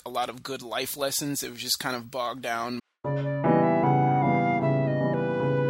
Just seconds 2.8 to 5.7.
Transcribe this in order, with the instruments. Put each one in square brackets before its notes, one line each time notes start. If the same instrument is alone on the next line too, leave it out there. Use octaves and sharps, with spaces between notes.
[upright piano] C#3 [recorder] D5
[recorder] D5
[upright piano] E3 G3 B3 [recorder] D#5 E5
[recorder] E5
[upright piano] C#3 [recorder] F#5
[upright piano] E3 G3 B3 [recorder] F5
[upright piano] C#3 [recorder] E5
[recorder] D#5
[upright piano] E3 G3 B3
[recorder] B4
[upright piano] C#3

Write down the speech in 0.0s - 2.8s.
a lot of good life lessons. It was just kind of bogged down